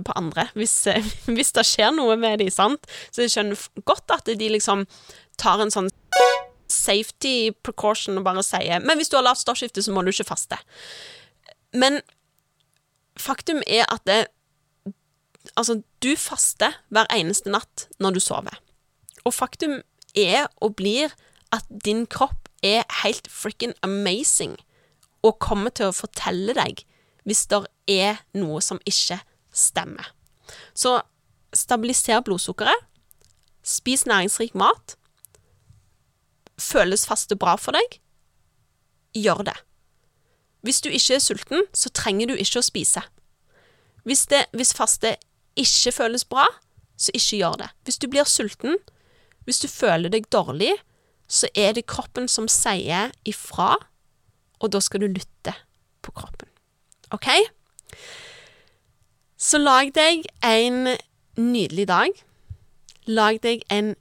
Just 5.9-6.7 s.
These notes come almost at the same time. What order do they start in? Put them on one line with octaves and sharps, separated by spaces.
F#5 C#5 B4